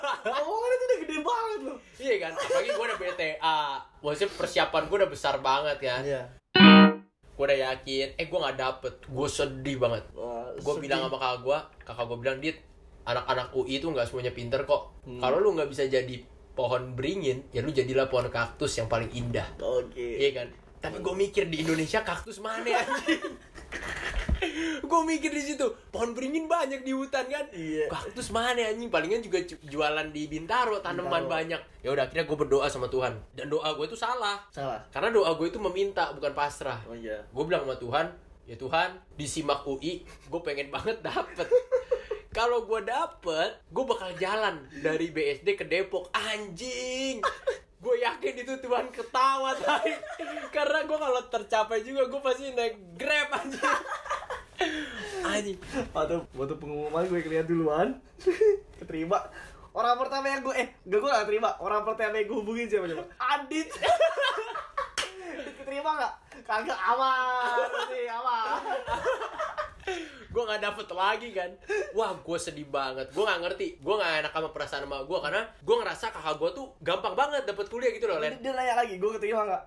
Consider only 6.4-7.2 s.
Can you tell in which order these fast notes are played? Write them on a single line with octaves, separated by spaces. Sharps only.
F#4 G3 D#4 A#4